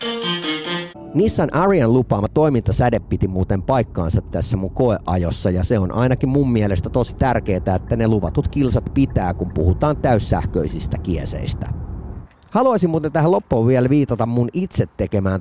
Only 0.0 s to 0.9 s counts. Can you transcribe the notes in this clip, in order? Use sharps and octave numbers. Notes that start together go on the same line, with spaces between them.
A#3
F3
D#3
F3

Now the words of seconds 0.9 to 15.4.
Nissan Arian lupaama toimintasäde piti muuten paikkaansa tässä mun koeajossa ja se on ainakin mun mielestä tosi tärkeää, että ne luvatut kilsat pitää, kun puhutaan täyssähköisistä kieseistä. Haluaisin muuten tähän loppuun vielä viitata mun itse tekemään